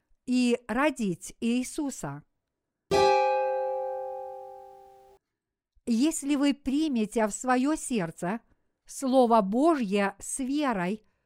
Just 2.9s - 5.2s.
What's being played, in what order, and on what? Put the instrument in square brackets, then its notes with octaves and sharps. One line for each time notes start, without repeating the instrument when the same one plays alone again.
[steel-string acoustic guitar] G4 C5 E5 G5 G#5